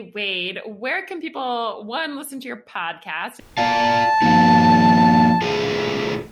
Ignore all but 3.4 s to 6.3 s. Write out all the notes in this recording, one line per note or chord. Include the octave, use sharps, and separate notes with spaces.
F4 D5 F5 A5
F3 A#3 D#4
A3 F4 G#4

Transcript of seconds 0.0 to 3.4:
wade where can people one listen to your podcast